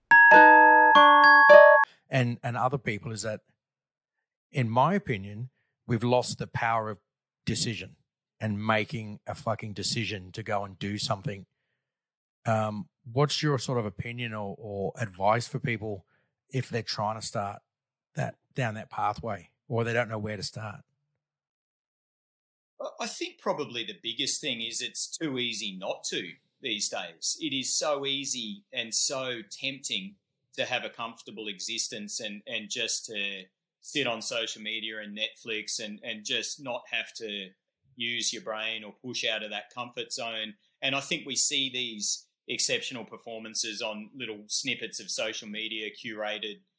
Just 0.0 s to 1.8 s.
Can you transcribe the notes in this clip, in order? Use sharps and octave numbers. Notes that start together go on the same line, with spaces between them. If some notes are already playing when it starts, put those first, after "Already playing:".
A#5 G#6
D#4 B4 D#5 A5
D4 C#6
G#6
D5 D#5